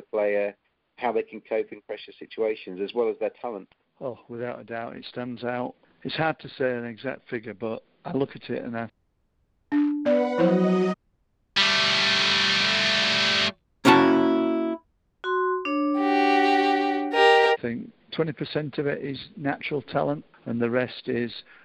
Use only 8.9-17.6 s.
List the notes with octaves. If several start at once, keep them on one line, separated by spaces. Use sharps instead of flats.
D4
B3 B4 D5 F#5
F3 F#3 E4 C5 D#5
G3 A3
A#3 C#4 E4 F#4 A5
F#4 C6
D4 C#5
F#4 G4
G4 A#4 D#5